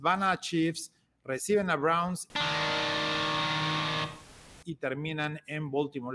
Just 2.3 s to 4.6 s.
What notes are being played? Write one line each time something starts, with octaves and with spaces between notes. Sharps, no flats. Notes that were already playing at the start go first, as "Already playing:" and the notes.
D#3 D4